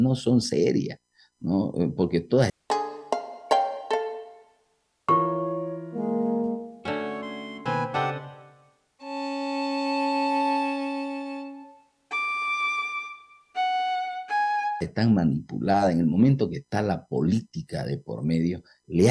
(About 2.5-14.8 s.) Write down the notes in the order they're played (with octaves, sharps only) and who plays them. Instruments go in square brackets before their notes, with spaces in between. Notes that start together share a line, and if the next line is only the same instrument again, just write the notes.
[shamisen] D3 G#4
F5
C#5 F5 G5
A4 F5
[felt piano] E3 F4 A#4 [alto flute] C#5 [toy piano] C#6
[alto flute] G#3 [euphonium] A#3
[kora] D3 C#4 [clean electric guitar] A3 F#4 [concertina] C#5
[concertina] C6
[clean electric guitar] B2 D#3 A#3 [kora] C4 [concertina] B4 G#5
[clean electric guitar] C#3 D#5 C6 [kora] D4 A4 [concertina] G4 F#5
[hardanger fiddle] C#4 A5
[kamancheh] D6
F#5
G#5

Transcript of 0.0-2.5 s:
no son serias, ¿no? Eh, porque todas